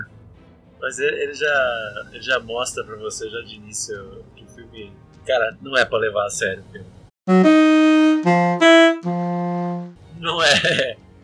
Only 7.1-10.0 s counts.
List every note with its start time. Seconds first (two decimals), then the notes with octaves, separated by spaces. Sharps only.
7.28 F#3
7.44 D#4
8.26 F3
8.61 E4
9.05 F3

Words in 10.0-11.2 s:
Não é,